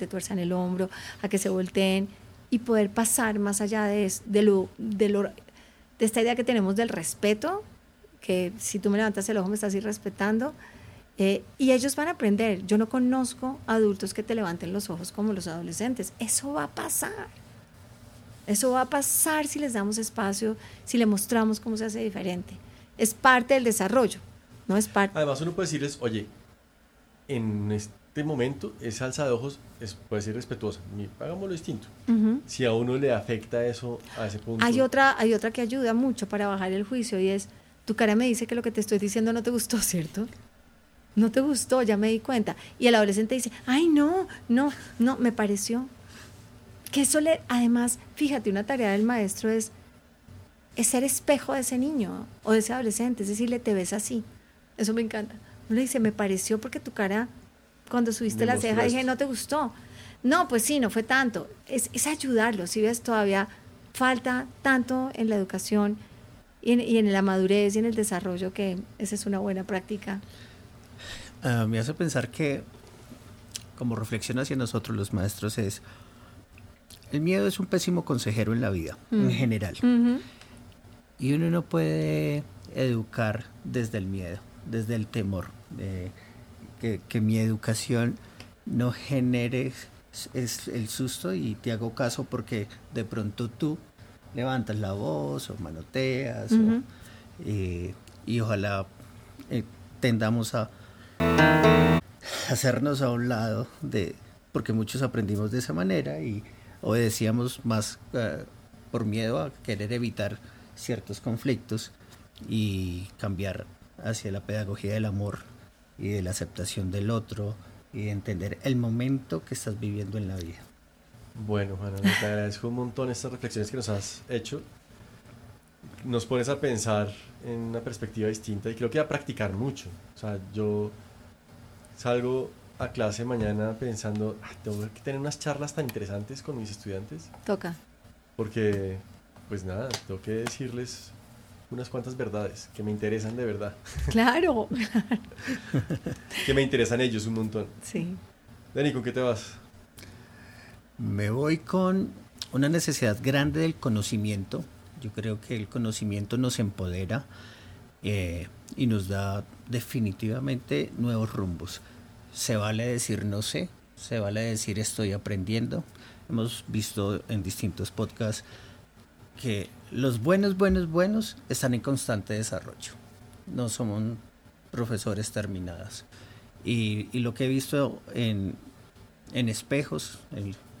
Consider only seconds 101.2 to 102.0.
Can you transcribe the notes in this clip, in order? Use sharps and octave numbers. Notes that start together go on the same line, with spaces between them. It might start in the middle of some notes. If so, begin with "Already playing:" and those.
Already playing: E2 E3 A3
D#3
E2 E3 A3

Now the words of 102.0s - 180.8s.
hacernos a un lado de porque muchos aprendimos de esa manera y obedecíamos más eh, por miedo a querer evitar ciertos conflictos y cambiar hacia la pedagogía del amor y de la aceptación del otro y de entender el momento que estás viviendo en la vida. Bueno, Juana, te agradezco un montón estas reflexiones que nos has hecho. Nos pones a pensar en una perspectiva distinta y creo que a practicar mucho. O sea, yo salgo a clase mañana pensando, "Ah, tengo que tener unas charlas tan interesantes con mis estudiantes Toca. porque, pues nada, tengo que decirles unas cuantas verdades que me interesan de verdad, Claro. que me interesan ellos un montón. Sí. Dani, ¿con qué te vas? Me voy con una necesidad grande del conocimiento. Yo creo que el conocimiento nos empodera eh, y nos da definitivamente nuevos rumbos. Se vale decir no sé, se vale decir estoy aprendiendo. Hemos visto en distintos podcasts que los buenos, buenos, buenos están en constante desarrollo. No somos profesores terminados. Y, y lo que he visto en, en espejos el-